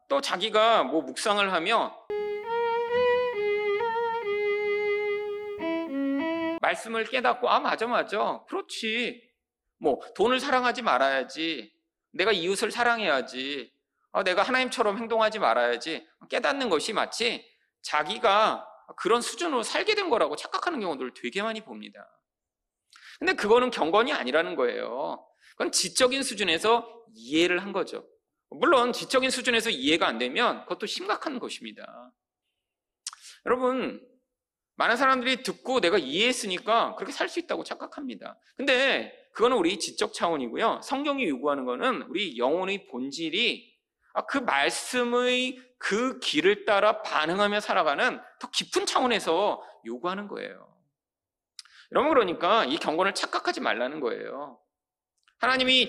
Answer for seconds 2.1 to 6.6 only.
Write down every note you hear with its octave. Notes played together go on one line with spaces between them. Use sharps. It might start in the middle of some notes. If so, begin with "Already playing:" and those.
Already playing: G#4
A#4
B4
G#4
A#4
G#4
E4
C#4
E4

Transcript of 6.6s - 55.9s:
말씀을 깨닫고 아 맞아 맞아 그렇지 뭐 돈을 사랑하지 말아야지 내가 이웃을 사랑해야지 어, 내가 하나님처럼 행동하지 말아야지 깨닫는 것이 마치 자기가 그런 수준으로 살게 된 거라고 착각하는 경우들을 되게 많이 봅니다. 근데 그거는 경건이 아니라는 거예요. 그건 지적인 수준에서 이해를 한 거죠. 물론 지적인 수준에서 이해가 안 되면 그것도 심각한 것입니다. 여러분, 많은 사람들이 듣고 내가 이해했으니까 그렇게 살수 있다고 착각합니다. 근데 그거는 우리 지적 차원이고요. 성경이 요구하는 거는 우리 영혼의 본질이 아, 그 말씀의 그 길을 따라 반응하며 살아가는 더 깊은 차원에서 요구하는 거예요. 여러분 그러니까 이 경건을 착각하지 말라는 거예요. 하나님이